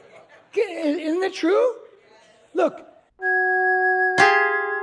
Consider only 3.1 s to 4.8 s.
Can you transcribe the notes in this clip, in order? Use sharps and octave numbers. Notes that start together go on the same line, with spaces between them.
F#4 G#6
F4 G4 G#4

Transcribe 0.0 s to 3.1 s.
Isn't it true? Look,